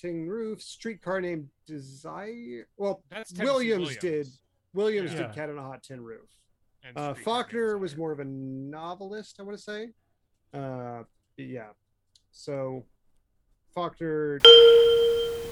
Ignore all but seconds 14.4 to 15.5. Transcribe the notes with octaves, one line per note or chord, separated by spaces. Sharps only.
A#4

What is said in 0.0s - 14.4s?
Tin Roof, Streetcar Named Desire. Well, That's Tennessee Williams, did. Williams Yeah. did Cat on a Hot Tin Roof. And Uh, Faulkner Fighter. was more of a novelist, I want to say. Uh, yeah. So Faulkner